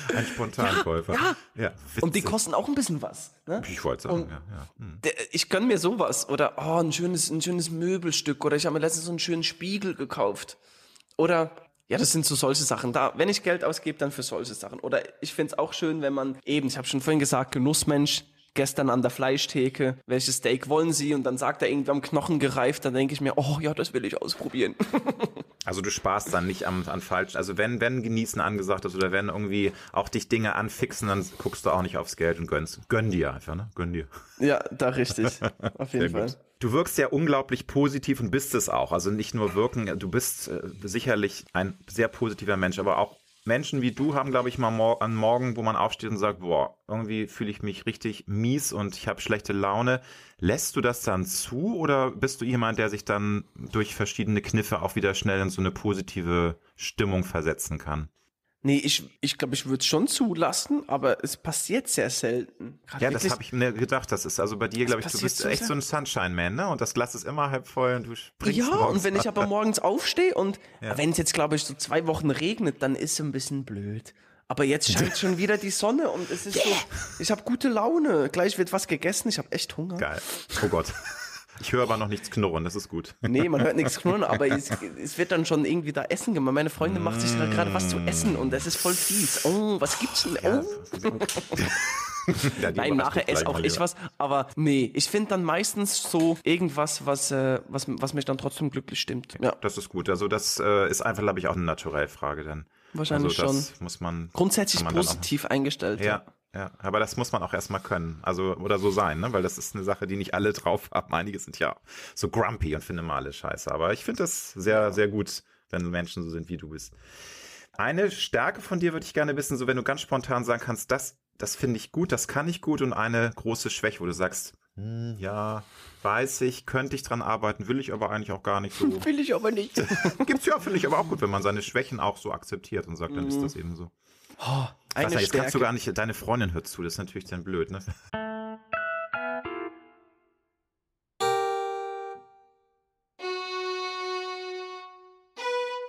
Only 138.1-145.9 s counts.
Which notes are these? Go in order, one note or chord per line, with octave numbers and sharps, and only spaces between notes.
A3
E5 F#6
B3 E5 G#5 F6
E4 F4 G4 A4
G4 A#4
F#4
B4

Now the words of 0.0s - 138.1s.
Ein Spontankäufer. Ja, ja Und die kosten auch ein bisschen was. Ne? Ich wollte sagen, Und ja. ja. Hm. Ich gönn mir sowas. Oder oh, ein schönes, ein schönes Möbelstück. Oder ich habe mir letztens so einen schönen Spiegel gekauft. Oder ja, das sind so solche Sachen. Da, wenn ich Geld ausgebe, dann für solche Sachen. Oder ich find's auch schön, wenn man eben, ich habe schon vorhin gesagt, Genussmensch. Gestern an der Fleischtheke, welches Steak wollen Sie? Und dann sagt er irgendwie am Knochen gereift, dann denke ich mir, oh ja, das will ich ausprobieren. Also du sparst dann nicht am, an falschen, also wenn, wenn Genießen angesagt ist oder wenn irgendwie auch dich Dinge anfixen, dann guckst du auch nicht aufs Geld und gönnst. Gönn dir einfach, ne? Gönn dir. ja, da richtig. Auf jeden Fall. Du wirkst ja unglaublich positiv und bist es auch. Also nicht nur wirken, du bist äh, sicherlich ein sehr positiver Mensch, aber auch Menschen wie du haben, glaube ich, mal mor an Morgen, wo man aufsteht und sagt, boah, irgendwie fühle ich mich richtig mies und ich habe schlechte Laune. Lässt du das dann zu oder bist du jemand, der sich dann durch verschiedene Kniffe auch wieder schnell in so eine positive Stimmung versetzen kann? Nee, ich, ich glaube, ich würde es schon zulassen, aber es passiert sehr selten. Gerade Ja, das habe ich mir gedacht. Das ist also bei dir, glaube ich, du bist so echt sehr. so ein Sunshine-Man, ne? Und das Glas ist immer halb voll und du springst Ja, und wenn ich ab. aber morgens aufstehe und Ja. wenn es jetzt, glaube ich, so zwei Wochen regnet, dann ist es ein bisschen blöd. Aber jetzt scheint schon wieder die Sonne und es ist so, ich habe gute Laune. Gleich wird was gegessen, ich habe echt Hunger. Geil. Oh Gott. Ich höre aber noch nichts knurren, das ist gut. Nee, man hört nichts knurren, aber es, es wird dann schon irgendwie da Essen gemacht. Meine Freundin macht sich da gerade was zu essen und das ist voll fies. Oh, was gibt's denn? Oh. Ja, Nein, nachher esse auch ich was, aber nee, ich finde dann meistens so irgendwas, was, äh, was, was mich dann trotzdem glücklich stimmt. Ja, Das ist gut. Also das äh, ist einfach, glaube ich, auch eine Naturellfrage dann. Wahrscheinlich also das muss man grundsätzlich man positiv eingestellt. Ja, ja, aber das muss man auch erstmal können. Also oder so sein, ne? Weil das ist eine Sache, die nicht alle drauf haben. Einige sind ja so grumpy und finden mal alle Scheiße. Aber ich finde das sehr, sehr gut, wenn Menschen so sind, wie du bist. Eine Stärke von dir würde ich gerne wissen, so wenn du ganz spontan sagen kannst, das, das finde ich gut, das kann ich gut und eine große Schwäche, wo du sagst, hm, ja, weiß ich, könnte ich dran arbeiten, will ich aber eigentlich auch gar nicht so. Will ich aber nicht. Gibt's ja, finde ich aber auch gut, wenn man seine Schwächen auch so akzeptiert und sagt, dann ist das eben so. Oh, eine ja, jetzt kannst du gar nicht, deine Freundin hört zu, das ist natürlich dann blöd, ne?